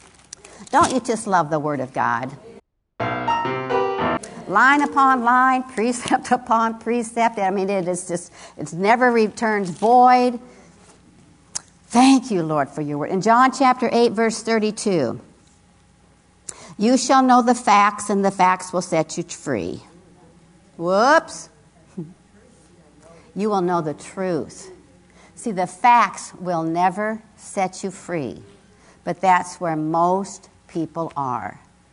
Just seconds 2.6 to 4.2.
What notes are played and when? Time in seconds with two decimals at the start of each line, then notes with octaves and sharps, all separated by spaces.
3.00 B1 F5
3.28 A#5 E6
3.45 C3
3.70 G4 A#4 B4
3.98 G#1 E2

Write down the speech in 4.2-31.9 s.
line upon line, precept upon precept. I mean, it is just, it never returns void. Thank you, Lord, for your word. In John chapter 8, verse 32, you shall know the facts, and the facts will set you free. Whoops. You will know the truth. See, the facts will never set you free, but that's where most people are.